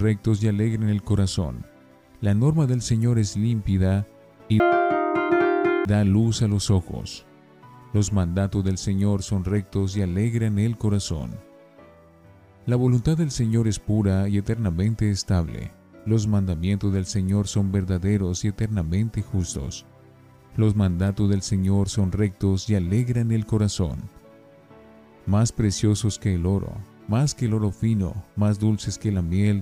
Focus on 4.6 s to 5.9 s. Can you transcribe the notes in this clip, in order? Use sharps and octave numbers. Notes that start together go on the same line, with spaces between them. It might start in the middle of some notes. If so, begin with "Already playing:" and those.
Already playing: F4 D#5
G4
D#4
F4
F4
G4
F4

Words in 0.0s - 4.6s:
rectos y alegran el corazón. La norma del Señor es límpida y